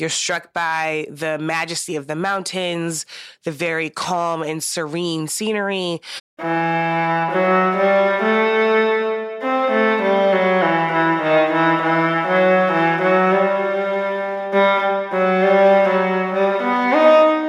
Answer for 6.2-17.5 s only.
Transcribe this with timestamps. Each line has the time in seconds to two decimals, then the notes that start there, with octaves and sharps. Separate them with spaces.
6.42 E3
7.32 F#3
7.77 G3
8.23 A3
9.42 C4
9.72 A3
10.03 G3
10.33 F#3
10.62 E3
10.93 E3
11.22 D#3
11.53 E3
11.83 E3
12.28 F#3
12.72 E3
13.02 F#3
13.33 G3
14.53 G3
15.13 F#3
15.43 G3
15.89 F#3
16.34 G3
16.63 B3
16.94 D#4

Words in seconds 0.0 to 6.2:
You're struck by the majesty of the mountains, the very calm and serene scenery.